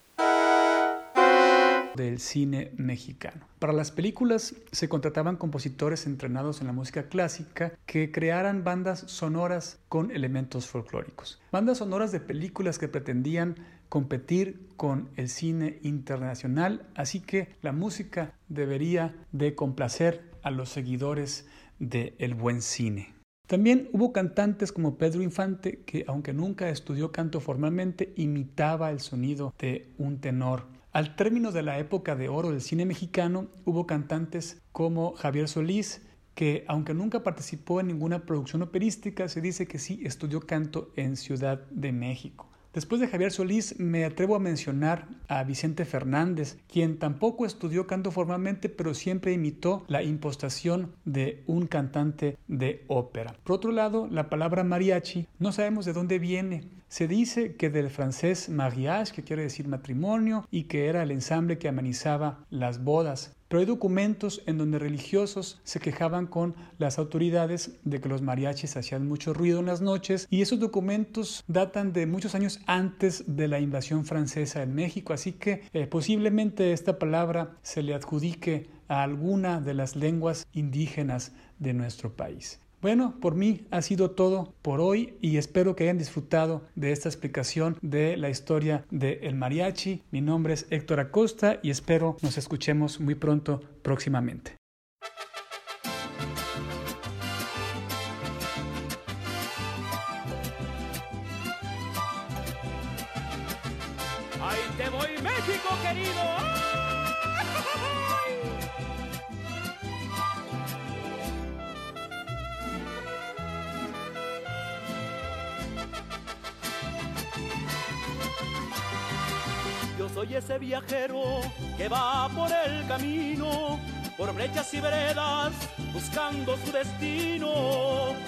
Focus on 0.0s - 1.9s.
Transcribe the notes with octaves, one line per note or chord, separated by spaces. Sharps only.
E4 G#4 A#4 D#5 F#5
C4 C#4 F4 F#4 B4 C5